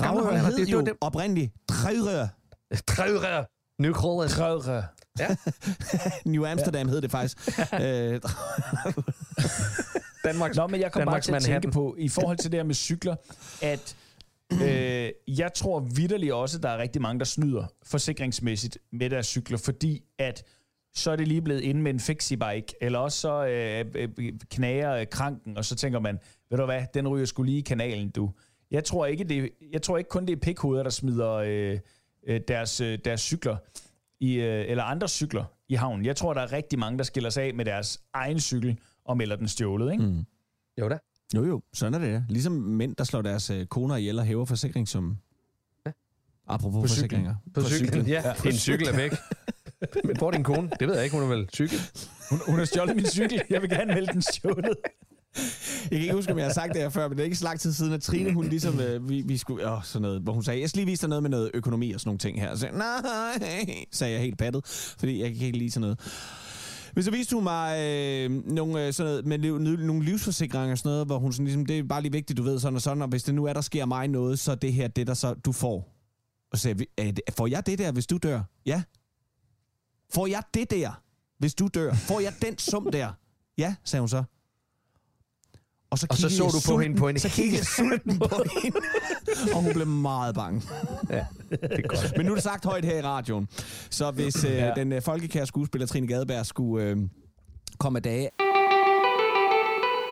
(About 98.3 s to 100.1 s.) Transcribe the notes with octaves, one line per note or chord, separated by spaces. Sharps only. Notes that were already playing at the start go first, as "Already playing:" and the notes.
G4
G4
G4
G4
B4
A4
G4
A4
A4
B4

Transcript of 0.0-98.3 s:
gamle Dragør hed Det, det jo dem. oprindeligt Dragør. Dragør. Nykrolen. Krødre. New Amsterdam hed det faktisk. øh, Danmarks, Nå, men jeg kom bare Danmarks til at tænke på, i forhold til det her med cykler, at øh, jeg tror vidderligt også, at der er rigtig mange, der snyder forsikringsmæssigt med deres cykler, fordi at så er det lige blevet inde med en fixie-bike, eller også så øh, øh, knager øh, kranken, og så tænker man, ved du hvad, den ryger skulle lige i kanalen, du. Jeg tror ikke, det, jeg tror ikke kun det er pikhoveder, der smider øh, øh, deres, øh, deres cykler, i, øh, eller andre cykler i havnen. Jeg tror, der er rigtig mange, der skiller sig af med deres egen cykel og melder den stjålet, ikke? Mm. Jo da jo jo, sådan er det. ja. Ligesom mænd, der slår deres øh, koner ihjel og hæver forsikringssummen. Ja. Apropos På cyklen. forsikringer. På, på cyklen. Ja, ja. en cykel er væk. Men hvor er din kone? Det ved jeg ikke, hun er vel cykel. Hun, hun har stjålet min cykel. Jeg vil gerne melde den stjålet. Jeg kan ikke huske, om jeg har sagt det her før, men det er ikke så lang tid siden, at Trine, hun ligesom, øh, vi, vi skulle, åh, sådan noget, hvor hun sagde, jeg skal lige vise dig noget med noget økonomi og sådan nogle ting her. Og så sagde, jeg, nej, sagde jeg helt pattet, fordi jeg kan ikke lide sådan noget. Men så viste hun mig øh, nogle, øh, sådan noget, med liv, nogle livsforsikringer og sådan noget, hvor hun sådan ligesom, det er bare lige vigtigt, du ved sådan og sådan, og hvis det nu er, der sker mig noget, så er det her det, der så du får. Og så sagde jeg, det- får jeg det der, hvis du dør? Ja. Får jeg det der, hvis du dør? Får jeg den sum der? Ja, sagde hun så. Og så, Og så så jeg du på hende på en så kiggede jeg sulten på hende. Og hun blev meget bange. Ja, det er godt. Men nu er det sagt højt her i radioen. Så hvis øh, Ja. den øh, folkekære skuespiller Trine Gadeberg skulle øh, komme af dage